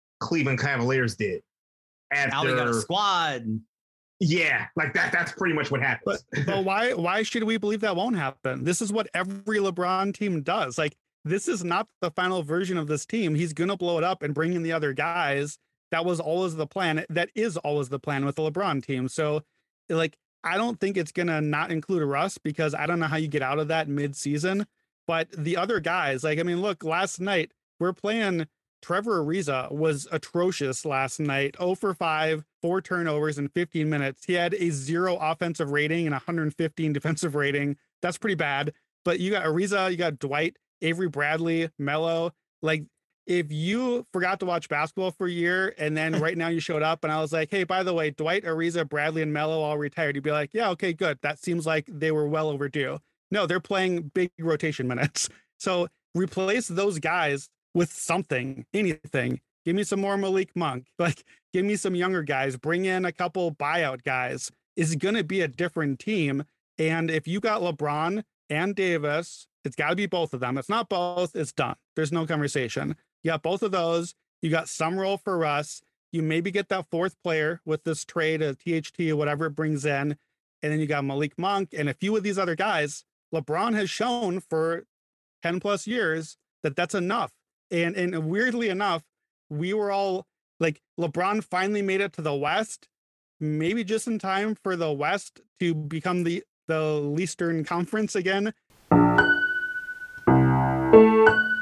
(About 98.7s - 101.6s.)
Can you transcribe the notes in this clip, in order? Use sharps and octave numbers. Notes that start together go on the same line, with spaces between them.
A#1
F#6
C2
A3
F#6